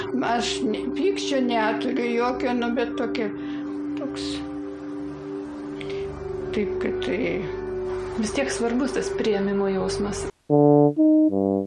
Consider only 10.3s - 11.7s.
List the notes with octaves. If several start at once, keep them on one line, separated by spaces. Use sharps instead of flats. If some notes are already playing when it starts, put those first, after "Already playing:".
D3
D#4
G2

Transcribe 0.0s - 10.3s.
Aš pykčio neturiu jokio, nu, bet tokia, toks... Taip, kad tai... Vis tiek svarbus tas prieimimo jausmas.